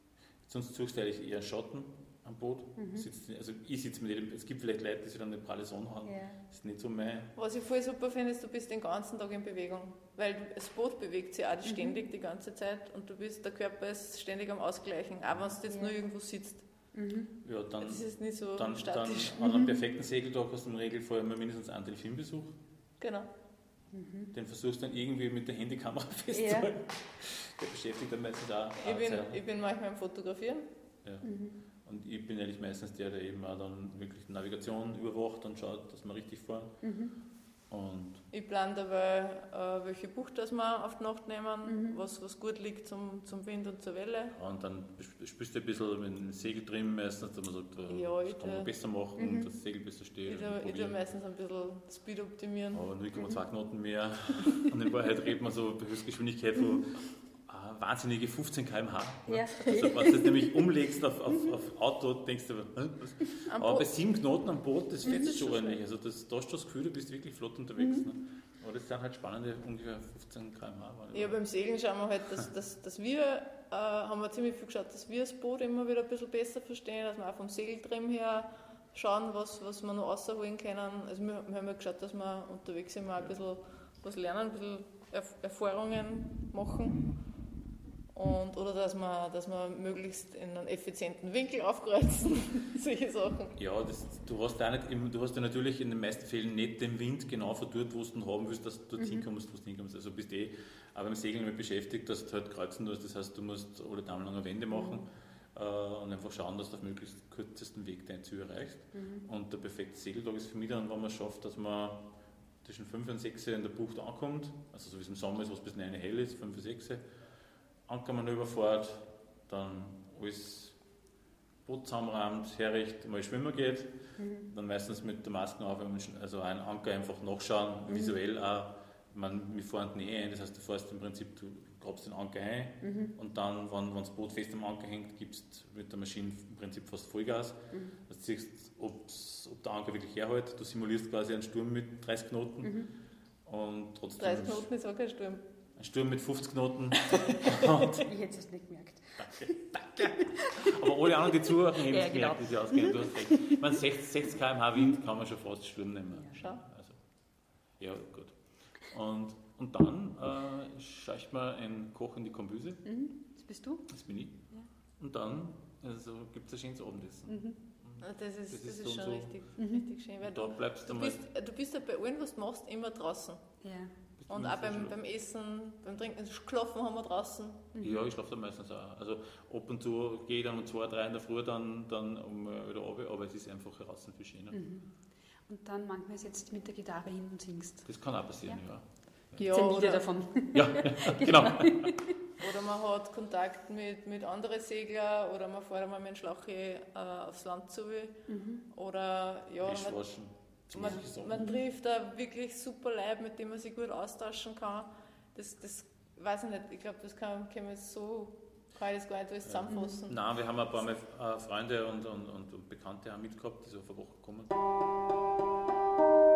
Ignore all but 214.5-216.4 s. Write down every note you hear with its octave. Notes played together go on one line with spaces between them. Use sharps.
G3
G3
G3
G3
G4
D#4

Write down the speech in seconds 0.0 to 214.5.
sonst suchst du eigentlich eher Schatten am Boot. Sitzt, also ich sitze mit jedem, es gibt vielleicht Leute, die sich dann eine pralle Sonne haben. Ja. Das ist nicht so mein. Was ich voll super finde, ist, du bist den ganzen Tag in Bewegung. Weil das Boot bewegt sich auch ständig die ganze Zeit und du bist, der Körper ist ständig am Ausgleichen, auch wenn du jetzt Ja. nur irgendwo sitzt. Mhm. Ja, dann, Das ist nicht so dann, dann statisch. an einem perfekten Segeltag hast du im Regelfall immer mindestens einen Delfinbesuch. Genau. Den versuchst du dann irgendwie mit der Handykamera festzuhalten. Der beschäftigt dann meistens auch. Ich bin, Zeit. ich bin manchmal am Fotografieren. Ja. Und ich bin eigentlich meistens der, der eben auch dann wirklich die Navigation überwacht und schaut, dass wir richtig fahren. Mhm. Und Ich plane dabei, äh, welche Bucht das wir auf die Nacht nehmen, was, was gut liegt zum, zum Wind und zur Welle. Und dann sp- spielst du ein bisschen mit dem Segel drin meistens, dass man sagt, äh, Ja, das ich kann man besser machen, Mhm. das Segel besser steht. Ich tue, meistens ein bisschen Speed optimieren. Aber 0,2 Knoten mehr. und in Wahrheit redet man so bei Höchstgeschwindigkeit von ah, wahnsinnige 15 km/h. Ja, Also, wenn du das nämlich umlegst auf, auf, auf Auto, denkst du, was? Aber bei 7 Knoten am Boot, das Mhm, das ist schon ordentlich. Also das, da hast du das Gefühl, du bist wirklich flott unterwegs. Ne? Aber das sind halt spannende ungefähr 15 km/h. Ja, beim Segeln schauen wir halt, dass, dass, dass wir, äh, haben wir ziemlich viel geschaut, dass wir das Boot immer wieder ein bisschen besser verstehen, dass wir auch vom Segeltrim her schauen, was, was wir noch rausholen können. Also wir, wir haben ja geschaut, dass wir unterwegs immer ein bisschen was lernen, ein bisschen Erf Erfahrungen machen. Und, oder dass man, dass man möglichst in einen effizienten Winkel aufkreuzen, solche Sachen. Ja, das, du, hast auch nicht, du hast ja natürlich in den meisten Fällen nicht den Wind genau von dort, wo du haben willst, dass du dort mhm. hinkommst, wo du hinkommst. Also bist eh auch beim Segeln damit beschäftigt, dass du halt kreuzen musst. Das heißt, du musst alle Daumenlange Wände machen. Mhm äh, und einfach schauen, dass du auf möglichst kürzesten Weg dein Ziel erreichst. Mhm. Und der perfekte Segeltag ist für mich dann, wenn man es schafft, dass man zwischen 5 und 6 in der Bucht ankommt, also so wie es im Sommer ist, wo es bis 9 hell ist, 5 und 6, Ankermanöver fährt, dann alles Boot zusammenräumt, herricht, mal schwimmen geht, mhm. dann meistens mit der Maske auf, also einen Anker einfach nachschauen, mhm. visuell auch, man, wir fahren die Nähe ein, das heißt, du fährst im Prinzip, du grabst den Anker ein mhm. und dann, wenn, wenn das Boot fest am Anker hängt, gibst du mit der Maschine im Prinzip fast Vollgas. Mhm. Du siehst, ob der Anker wirklich herhält. Du simulierst quasi einen Sturm mit 30 Knoten mhm. und trotzdem. 30 Knoten ist auch kein Sturm. Ein Sturm mit 50 Knoten. ich hätte es nicht gemerkt. Danke, danke. Aber alle anderen, die zuhören, haben es gemerkt, das ist ja ausgehend. Du hast recht. Ich meine, 60, 60 km/h Wind kann man schon fast Sturm nehmen. Ja, schau. Also, ja, gut. Und und dann äh, scheucht man ein Koch in die Kombüse. Mhm. Das bist du? Das bin ich. Ja. Und dann also, gibt es ein schönes Abendessen. Mhm. Das ist, das ist, das ist schon so richtig, mhm. richtig schön. Weil du, du, bist, du bist ja bei allem, was du machst, immer draußen. Ja. Und auch beim, beim, Essen, beim Trinken, Schlafen haben wir draußen. Mhm. Ja, ich schlafe dann meistens auch. Also ab und zu gehe ich dann um zwei, drei in der Früh dann, dann um äh, wieder runter, aber es ist einfach draußen viel schöner. Mhm. Und dann manchmal setzt du mit der Gitarre hin und singst. Das kann auch passieren, ja. ja. Ja, oder, davon. Ja, genau. oder man hat Kontakt mit, mit anderen Seglern oder man fährt einmal mit dem Schlauch äh, aufs Land zu. Mhm. Oder ja, man, man, man, trifft da wirklich super Leute, mit denen man sich gut austauschen kann. Das, das weiß ich nicht, ich glaube, das kann, kann man so kann ich das gar nicht alles zusammenfassen. Ja. Nein, wir haben ein paar Mal äh, Freunde und, und, und Bekannte auch mitgehabt, die so vor Wochen kommen.